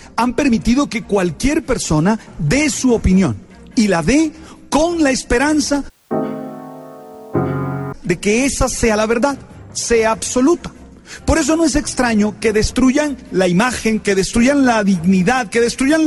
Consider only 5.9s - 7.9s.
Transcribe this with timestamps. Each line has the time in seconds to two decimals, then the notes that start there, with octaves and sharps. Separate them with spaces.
6.11 D#3 A3 C4 D#4 F#4
7.33 F#2 C#3 F#3 C4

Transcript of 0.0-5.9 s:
han permitido que cualquier persona dé su opinión y la dé con la esperanza